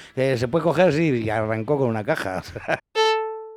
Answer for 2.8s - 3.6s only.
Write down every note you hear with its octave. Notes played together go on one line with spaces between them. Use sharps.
A4